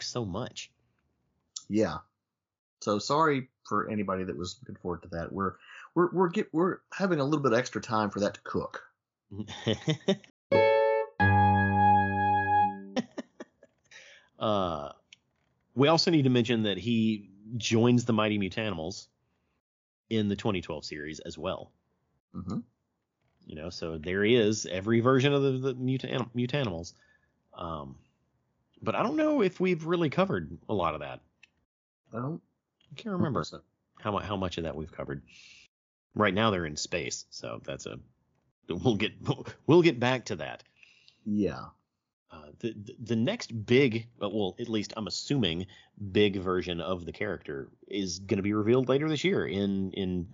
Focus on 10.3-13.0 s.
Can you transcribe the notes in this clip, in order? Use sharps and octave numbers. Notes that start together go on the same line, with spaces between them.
A4 C#5
G2 G#5